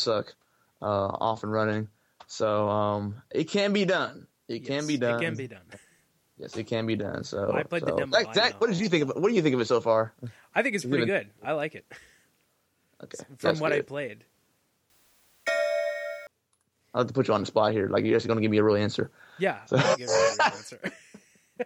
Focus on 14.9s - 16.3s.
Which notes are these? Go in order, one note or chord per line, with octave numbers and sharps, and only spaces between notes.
D5 E5 F6 A#6 C#7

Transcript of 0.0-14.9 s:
suck, uh, off and running. So um, it can be done. It can be done. It can be done. Yes, it can be done. So I played the demo, Zach, Zach, what did you think of it? What do you think of it so far? I think it's pretty good. I like it Okay, from that's what I played.